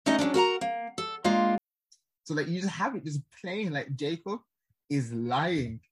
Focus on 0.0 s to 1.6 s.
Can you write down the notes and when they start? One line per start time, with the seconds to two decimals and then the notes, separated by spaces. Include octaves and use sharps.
0.06 A3 C#4 D#4 E4 D#5
0.19 F#3 G#3 C#4 D4
0.34 F#4 A#4 F#5 A#5
0.61 A#3
0.98 A4
1.24 G#3 A#3 D4 F4